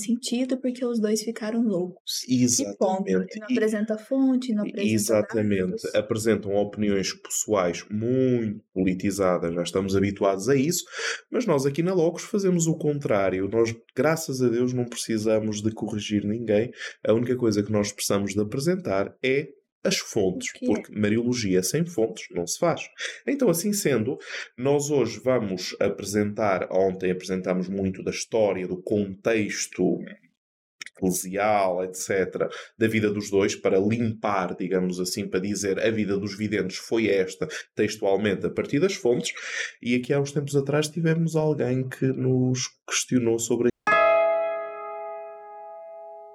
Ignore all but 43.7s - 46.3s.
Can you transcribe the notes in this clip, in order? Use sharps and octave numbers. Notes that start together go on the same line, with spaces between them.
G#4 E5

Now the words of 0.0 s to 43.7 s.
sentido porque os dois ficaram loucos. Exatamente. E não apresenta fonte, não apresenta. Exatamente. Dados. Apresentam opiniões pessoais muito politizadas, já estamos habituados a isso, mas nós aqui na Logos fazemos o contrário. Nós, graças a Deus, não precisamos de corrigir ninguém. A única coisa que nós precisamos de apresentar é as fontes, porque Mariologia sem fontes não se faz. Então, assim sendo, nós hoje vamos apresentar, ontem apresentámos muito da história, do contexto eclesial, etc., da vida dos dois, para limpar, digamos assim, para dizer a vida dos videntes foi esta, textualmente, a partir das fontes. E aqui há uns tempos atrás tivemos alguém que nos questionou sobre